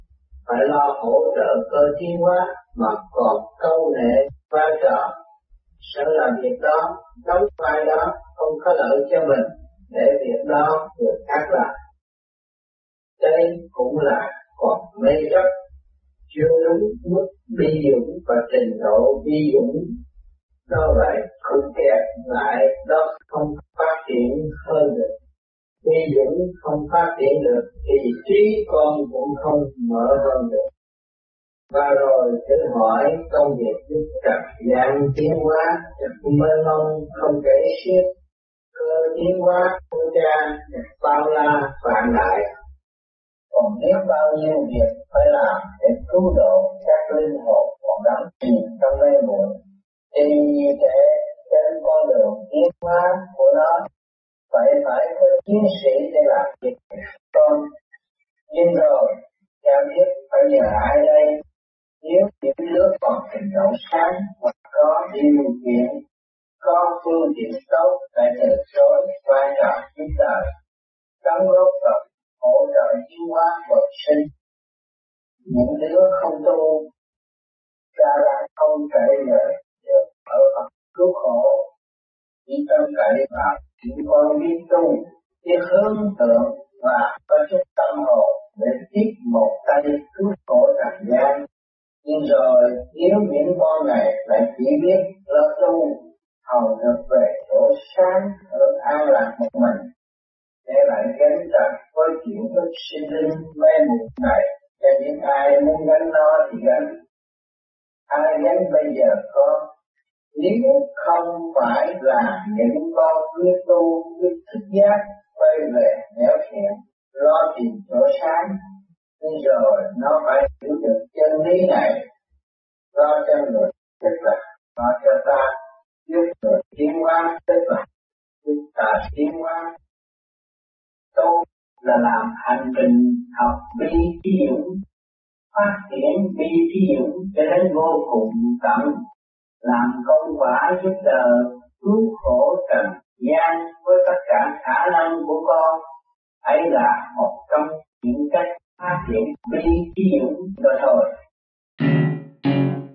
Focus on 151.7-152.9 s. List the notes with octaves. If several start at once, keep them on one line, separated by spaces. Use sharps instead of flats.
D#2 C#3 F#3
C#3 F#3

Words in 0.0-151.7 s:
phải lo hỗ trợ cơ tiến hóa mà còn câu nệ vai trò sẽ làm việc đó, đóng vai đó không có lợi cho mình, để việc đó được khác lại. đây cũng là còn mê chấp chưa đúng mức bi dũng và trình độ bi dũng đó lại cũng kẹt lại đó không phát triển hơn được. Bi dũng không phát triển được thì trí con cũng không mở hơn được. Và rồi tự hỏi công việc giúp trật gian tiến hóa chặt mê mông không kể xiết cơ tiến hóa của cha bao la vạn đại còn biết bao nhiêu việc phải làm để cứu độ các linh hồn còn đang chìm trong mê muội, thì để trên con đường tiến hóa của nó. Phải phải có chiến sĩ để làm việc con, nhưng rồi, cha biết phải nhờ ai đây? Nếu những đứa còn trình độ sáng hoặc có điều kiện, có phương tiện tốt để từ chối vai trò giúp đời. Đóng góp vào hỗ trợ chiếu hóa bậc sinh. Những đứa không tu, cha đã không thể nhờ được ở Phật cứu khổ. Chỉ tâm cậy vào chỉ con biết tu biết hướng tượng và có chút tâm hồn để tiếp một tay cứu khổ trần gian. Nhưng rồi, nếu những con này lại chỉ biết lo tu, hầu được về chỗ sáng, ở an lạc một mình để lại gánh trần với chuyện thức sinh linh mê mụt này. Cho những ai muốn gánh nó thì gánh. Ai gánh bây giờ có. Nếu không phải là những con biết tu biết thức giác quay về nẻo thiện lo tìm chỗ sáng nhưng rồi nó phải hiểu được chân lý này. Lo cho người tức là lo cho ta, giúp người tiến hóa tức là chúng ta tiến hóa tu là làm hành trình học bi thí dũng phát triển bi thí dũng cho đến vô cùng tận làm công quả giúp đời cứu khổ trần gian với tất cả khả năng của con. Ấy là một trong những cách phát triển bi thí dũng đó thôi.